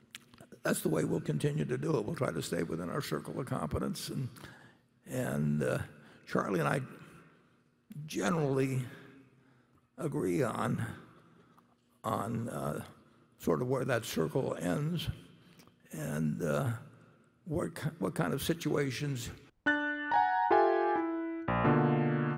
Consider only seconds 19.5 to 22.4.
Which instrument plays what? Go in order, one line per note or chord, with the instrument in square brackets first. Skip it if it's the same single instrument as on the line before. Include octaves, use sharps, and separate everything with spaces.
[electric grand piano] D4 F#6 A6
F#5 G#5 A#5
F4 G4 A4 E5 G5 G#5
E4
A#1
B2 D3 A#3 F4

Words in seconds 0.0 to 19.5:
that's the way we'll continue to do it. We'll try to stay within our circle of competence, and and uh, Charlie and I generally agree on on uh, sort of where that circle ends and uh, what, what kind of situations